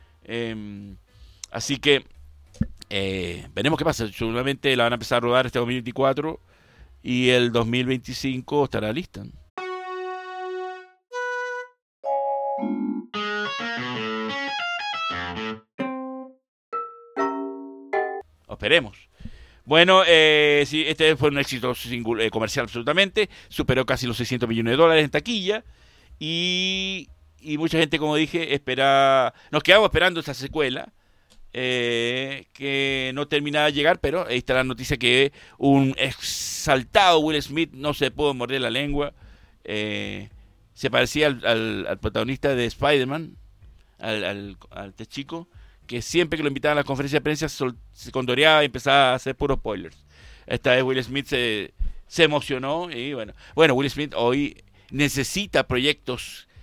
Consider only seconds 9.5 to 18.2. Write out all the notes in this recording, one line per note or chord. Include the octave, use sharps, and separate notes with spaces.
F#4
B4
C#5 D#5 F5 G#5
G#3 A3 B3 C#4 D4 F4
G#3
C#5
A#3
B2
A2
C#4
G#5
F5
G#5
E5
F2
A2
C4
A#4
C#4 G4 A#4 E5 A#5 C#6
F#4 G4 A4 D#5 F#5 G5